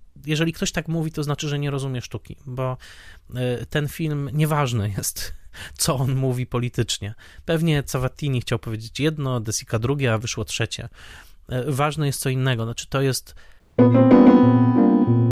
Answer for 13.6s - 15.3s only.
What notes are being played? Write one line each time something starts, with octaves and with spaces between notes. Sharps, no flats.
A#2 B3
C4
G3 A#3 B3 D4 F4
B3
A#2
G3 A#3 D4 F4
A#2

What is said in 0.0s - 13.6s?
jeżeli ktoś tak mówi, to znaczy, że nie rozumie sztuki, bo y, ten film, nieważne jest, co on mówi politycznie. Pewnie Cavatini chciał powiedzieć jedno, Desika drugie, a wyszło trzecie. E, ważne jest co innego. Znaczy, to jest